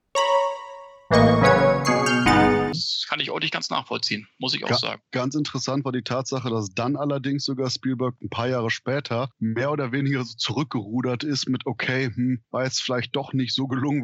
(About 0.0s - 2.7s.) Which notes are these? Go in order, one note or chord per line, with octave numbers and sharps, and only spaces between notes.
C#5 A#5 B5
A1 E3 A#3 D#5 C#6
C#3 F#3 C#4 B4 C#5 G#6
B2 G#4 C#6 C7
F6 G6
G1 G#3 B3 D#4 F#5 A6